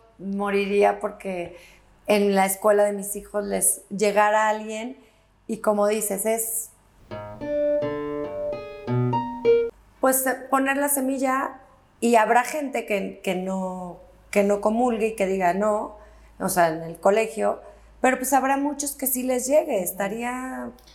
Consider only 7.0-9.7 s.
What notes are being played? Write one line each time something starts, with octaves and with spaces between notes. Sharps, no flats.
G#2
D4
D3
G2
G#4
B2
A#5
A#4